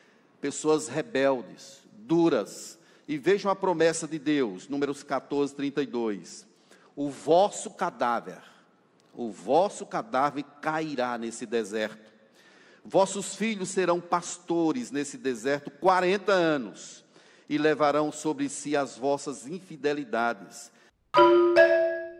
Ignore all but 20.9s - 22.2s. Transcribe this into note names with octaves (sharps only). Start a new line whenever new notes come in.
F4 D5 B5 D#6
D5 E5 G#6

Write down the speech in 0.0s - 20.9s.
Pessoas rebeldes, duras. E vejam a promessa de Deus, Números 14, 32 o vosso cadáver, o vosso cadáver cairá nesse deserto. Vossos filhos serão pastores nesse deserto 40 anos e levarão sobre si as vossas infidelidades,